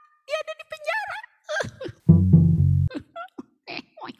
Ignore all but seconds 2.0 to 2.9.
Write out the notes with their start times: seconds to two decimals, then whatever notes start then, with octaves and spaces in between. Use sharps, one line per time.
2.09 F#2 E3
2.33 F#1 E3
2.58 F#1